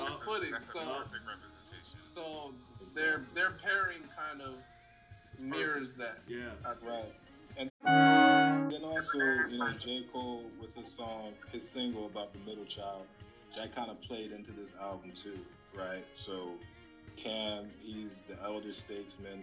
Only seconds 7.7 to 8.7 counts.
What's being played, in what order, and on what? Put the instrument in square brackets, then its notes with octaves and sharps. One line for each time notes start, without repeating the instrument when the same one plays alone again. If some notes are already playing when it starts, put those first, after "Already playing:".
[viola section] D#3 C#4 [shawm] F#5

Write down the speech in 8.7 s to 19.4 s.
then also, you know, J. Cole with his song, his single about the middle child, that kind of played into this album too, right? So Cam, he's the elder statesman.